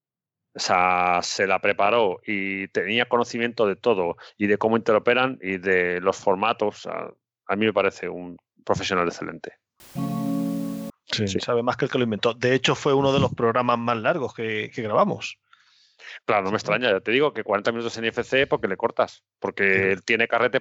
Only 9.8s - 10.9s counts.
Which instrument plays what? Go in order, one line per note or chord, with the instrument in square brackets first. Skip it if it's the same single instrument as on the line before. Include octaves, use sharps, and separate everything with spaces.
[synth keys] C#3 F3 A3 C#4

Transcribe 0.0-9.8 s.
o sea, se la preparó y tenía conocimiento de todo y de cómo interoperan y de los formatos. a mí me parece un profesional excelente.